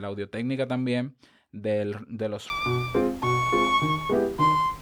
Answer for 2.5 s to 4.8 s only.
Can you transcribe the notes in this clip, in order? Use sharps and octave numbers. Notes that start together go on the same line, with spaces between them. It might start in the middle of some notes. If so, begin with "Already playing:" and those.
Already playing: D6
B2
G#3 C4 F4
B2 C#6
G#3 C4 F4
D#3
G#3 B3 E4 G4
D#3 C6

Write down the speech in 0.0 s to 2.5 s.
la Audio Técnica también, del, de los